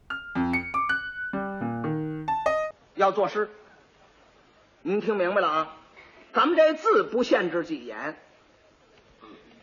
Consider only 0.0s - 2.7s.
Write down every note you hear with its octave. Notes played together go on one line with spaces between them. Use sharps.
F6
F2
C#7
D6
F#6
G3
A#2
D#3
A5
D#5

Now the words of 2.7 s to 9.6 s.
要作诗。您听明白了啊？咱们这字不限制几言，